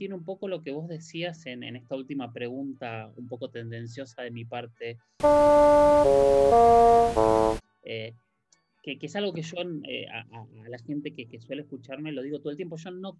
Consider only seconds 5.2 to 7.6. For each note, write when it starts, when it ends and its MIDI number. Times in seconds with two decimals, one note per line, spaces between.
5.24 6.01 62
6.05 6.52 49
6.52 7.09 58
7.16 7.50 45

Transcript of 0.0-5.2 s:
tiene un poco lo que vos decías en, esta última pregunta, un poco tendenciosa de mi parte,